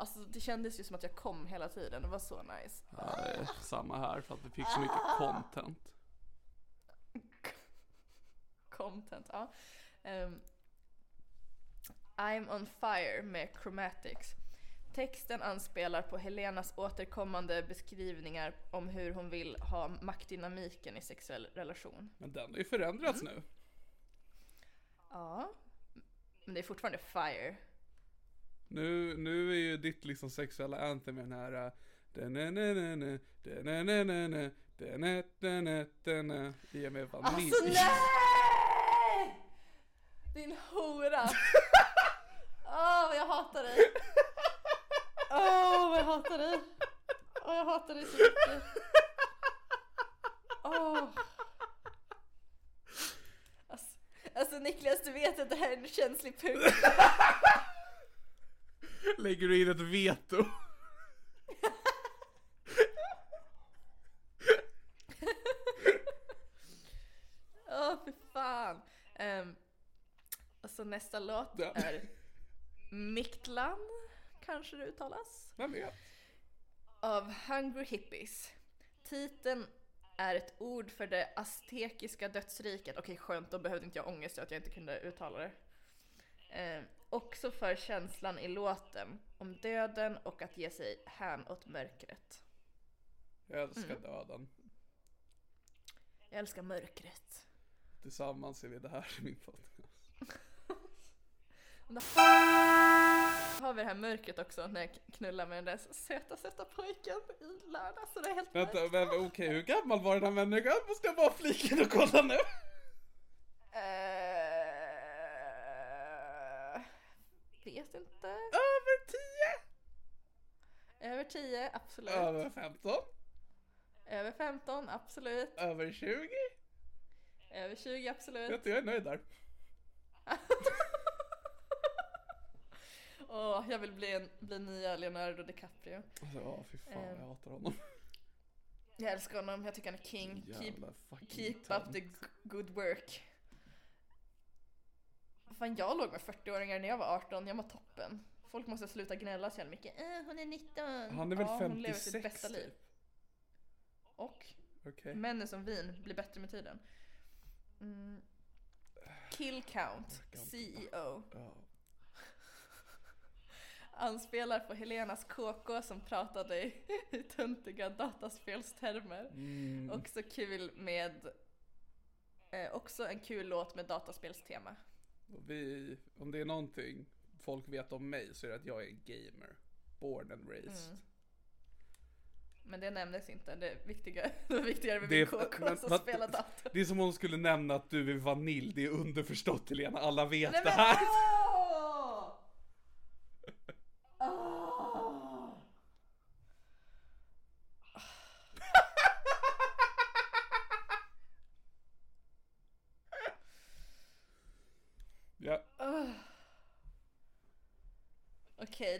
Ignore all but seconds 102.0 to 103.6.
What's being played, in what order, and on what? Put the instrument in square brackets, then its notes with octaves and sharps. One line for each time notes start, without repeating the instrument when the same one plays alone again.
[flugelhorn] E4 [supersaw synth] G5 E6